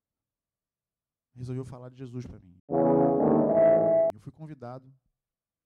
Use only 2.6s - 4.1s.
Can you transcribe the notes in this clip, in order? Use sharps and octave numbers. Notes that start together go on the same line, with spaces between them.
E2 C#3
D#2 A2 D3 G3 G#3
A1 G#2 E5